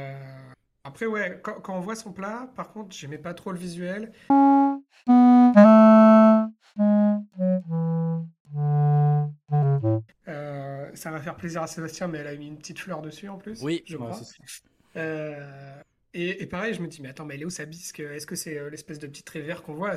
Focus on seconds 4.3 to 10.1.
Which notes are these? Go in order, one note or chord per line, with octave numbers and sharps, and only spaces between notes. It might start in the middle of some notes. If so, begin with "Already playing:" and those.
Already playing: C#4
B3
G#3
A3
G#3
F#3
E3
D3
D3
C#3
A2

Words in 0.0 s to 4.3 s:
Après, ouais, quand, on voit son plat, par contre, j'aimais pas trop le visuel.